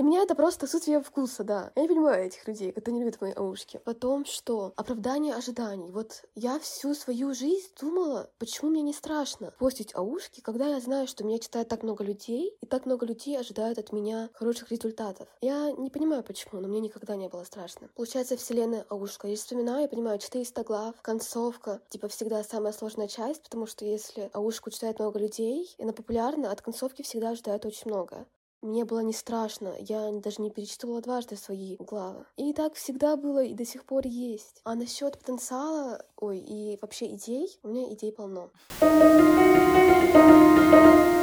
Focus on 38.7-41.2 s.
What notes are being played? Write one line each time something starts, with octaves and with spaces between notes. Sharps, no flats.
D#4
D#4
F4
F#4
F4
F#4
F4
F4
D#4
F4
F4
D#4
F4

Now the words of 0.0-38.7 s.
меня это просто отсутствие вкуса, да. Я не понимаю этих людей, которые не любят мои ушки. Потом что? Оправдание ожиданий. Вот я всю свою жизнь думала, почему мне не страшно постить аушки, когда я знаю, знаю, что меня читает так много людей, и так много людей ожидают от меня хороших результатов. Я не понимаю, почему, но мне никогда не было страшно. Получается, вселенная Аушка. Я вспоминаю, я понимаю, 400 глав, концовка, типа всегда самая сложная часть, потому что если Аушку читает много людей, и она популярна, от концовки всегда ожидают очень много. Мне было не страшно, я даже не перечитывала дважды свои главы. И так всегда было и до сих пор есть. А насчет потенциала, ой, и вообще идей, у меня идей полно.